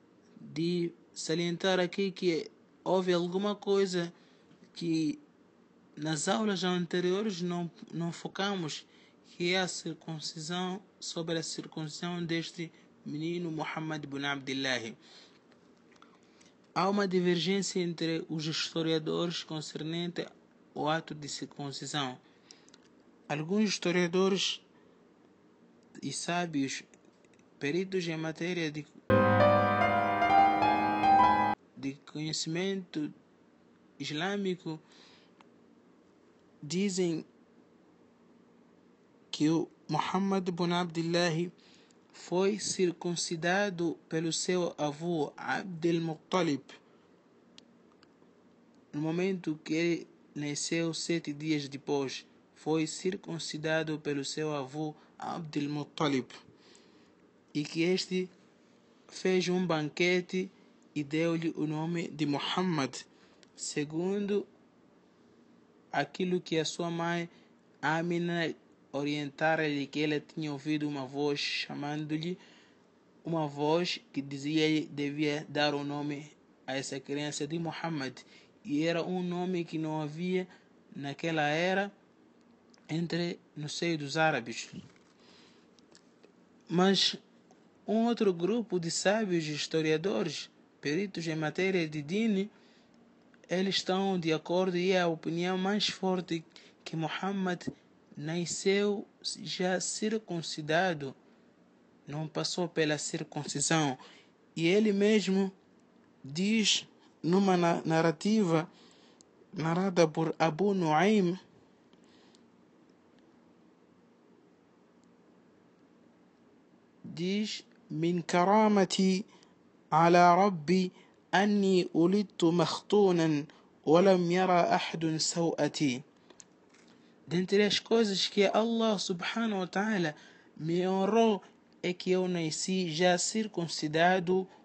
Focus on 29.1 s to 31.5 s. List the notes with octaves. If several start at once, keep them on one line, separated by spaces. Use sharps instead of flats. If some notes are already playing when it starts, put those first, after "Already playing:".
Already playing: G#2 G3 B3 C5
D5
F5
F5
G5
F5
G#5
G5
B5
G#5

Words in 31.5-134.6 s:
de conhecimento islâmico, dizem que o Muhammad ibn Abdullah foi circuncidado pelo seu avô Abdel Muttalib no momento que ele nasceu sete dias depois, foi circuncidado pelo seu avô Abdul Muttalib e que este fez um banquete e deu-lhe o nome de Muhammad, segundo aquilo que a sua mãe Amina orientara-lhe que ela tinha ouvido uma voz chamando-lhe uma voz que dizia que devia dar o nome a essa criança de Muhammad e era um nome que não havia naquela era entre no seio dos árabes. Mas um outro grupo de sábios historiadores, peritos em matéria de dini, eles estão de acordo e é a opinião mais forte que Muhammad nasceu já circuncidado, não passou pela circuncisão. E ele mesmo diz numa narrativa narrada por Abu Nuaym, diz: Min karamati ala rabbi anni ulidtu makhtunan ولم يرى أحد سوءتي Dentre as coisas que Allah subhanahu wa ta'ala me honrou é que eu nasci já circuncidado